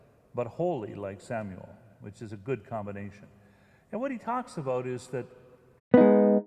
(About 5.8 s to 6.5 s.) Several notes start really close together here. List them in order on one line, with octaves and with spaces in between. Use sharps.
B3 D#4 G#3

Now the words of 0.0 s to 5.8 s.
but holy like Samuel, which is a good combination. And what he talks about is that,